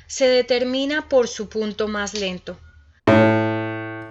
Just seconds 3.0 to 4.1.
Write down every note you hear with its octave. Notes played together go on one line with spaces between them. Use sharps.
A2